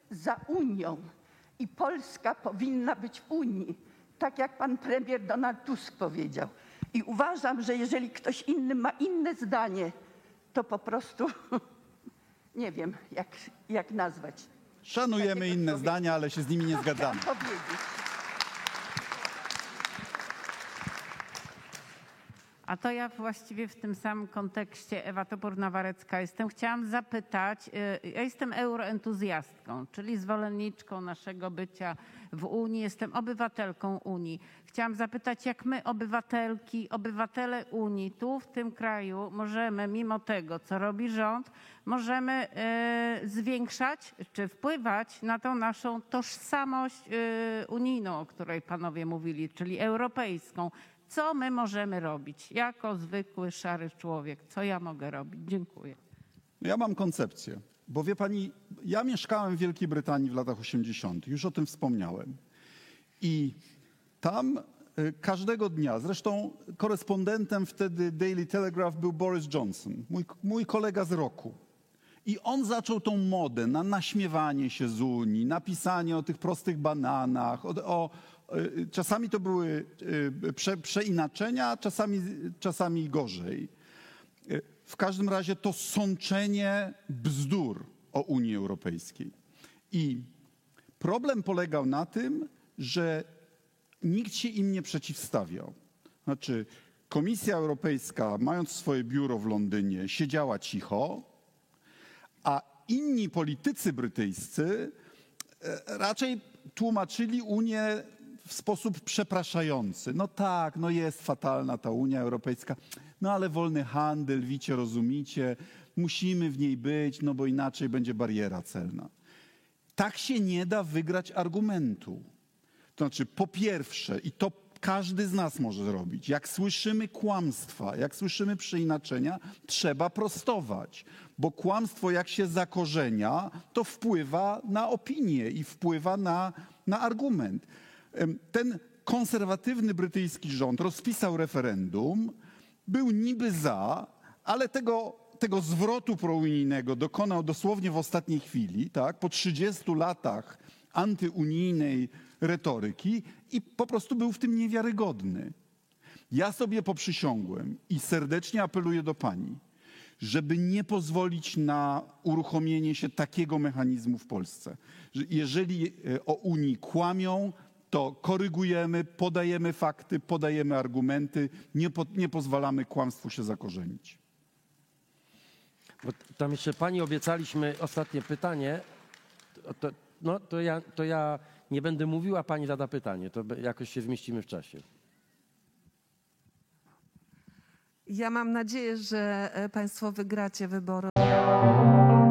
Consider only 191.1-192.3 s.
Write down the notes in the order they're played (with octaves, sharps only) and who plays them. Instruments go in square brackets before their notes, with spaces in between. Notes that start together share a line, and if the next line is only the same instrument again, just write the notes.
[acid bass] B2 [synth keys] G3
[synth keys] G3
G3
[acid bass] A#2 [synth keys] G3
[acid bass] B2
[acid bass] C3 [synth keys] A#3
[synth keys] G3
A#3